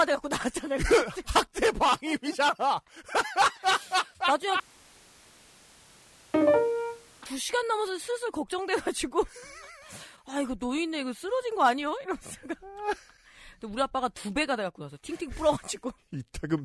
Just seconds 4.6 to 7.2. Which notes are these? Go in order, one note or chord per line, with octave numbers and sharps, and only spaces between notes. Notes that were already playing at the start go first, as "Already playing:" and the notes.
D#4
D4
D5
A#4